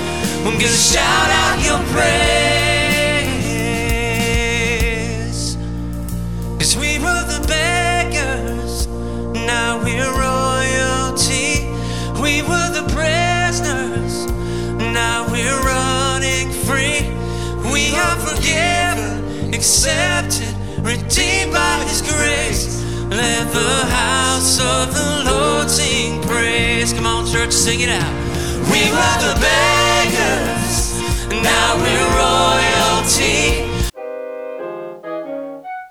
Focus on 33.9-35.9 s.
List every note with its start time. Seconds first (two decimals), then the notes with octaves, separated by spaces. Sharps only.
33.95 C4 D#4 G4 B4 C5
34.59 D#3 F3 G#3 G4 G#4 C5
35.04 E3 G#4 D#5
35.25 D#3 C#4
35.64 F#5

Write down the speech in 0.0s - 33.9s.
I'm gonna shout out your praise. Accepted, redeemed by His grace. Let the house of the Lord sing praise. Come on, church, sing it out. We were the beggars, now we're royalty.